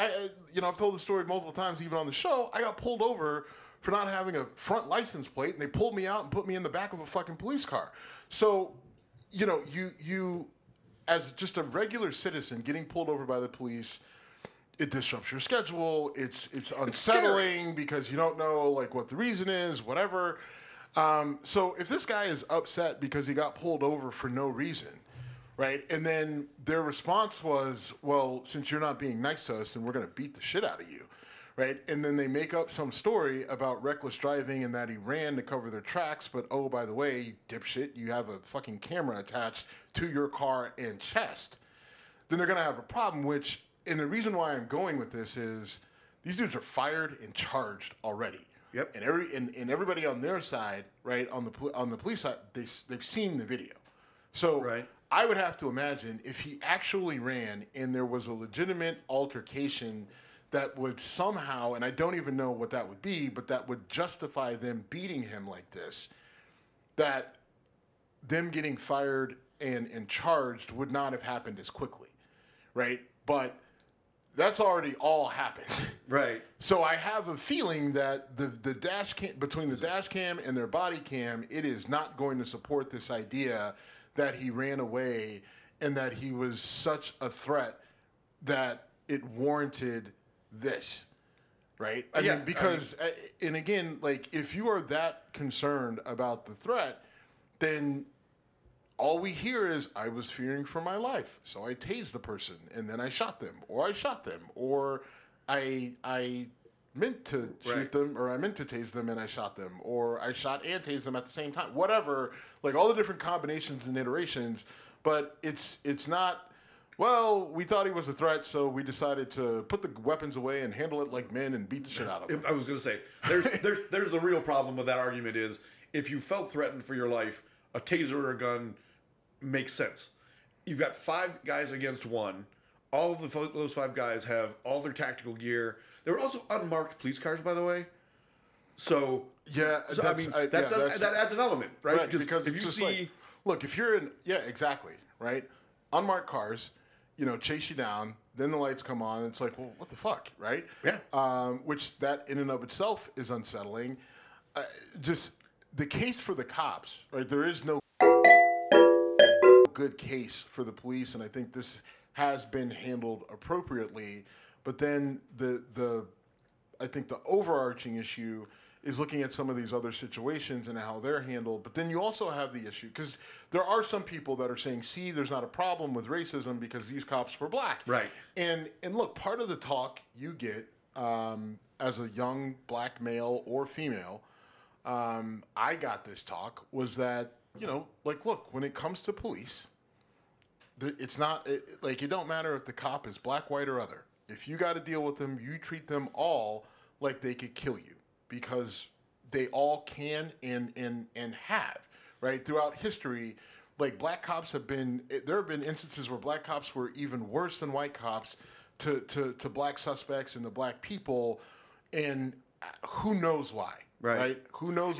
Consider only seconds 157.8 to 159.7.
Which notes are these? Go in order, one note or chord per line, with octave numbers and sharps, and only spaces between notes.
D4 F4 G#4 B4 F#5
F5
D4 F4 G#4 B4 D5
D5
F#4 B4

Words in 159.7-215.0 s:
good case for the police, and I think this has been handled appropriately. But then the the I think the overarching issue is looking at some of these other situations and how they're handled. But then you also have the issue because there are some people that are saying, "See, there's not a problem with racism because these cops were black." Right. And and look, part of the talk you get um, as a young black male or female, um, I got this talk was that you know, like, look, when it comes to police, it's not it, like it don't matter if the cop is black, white, or other. If you got to deal with them, you treat them all like they could kill you because they all can and and and have right throughout history. like black cops have been there have been instances where black cops were even worse than white cops to to, to black suspects and to black people and who knows why Right. who knows